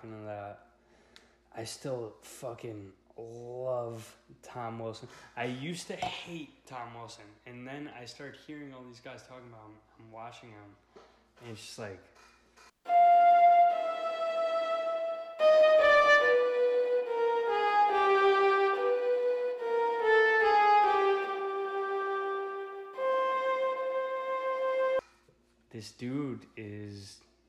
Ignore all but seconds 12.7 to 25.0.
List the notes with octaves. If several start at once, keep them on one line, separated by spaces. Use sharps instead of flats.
F5
E5
D#5
D5
B4
A#4
G#4
G4
B4
A#4
A4
G#4
G4
G4
C5
C5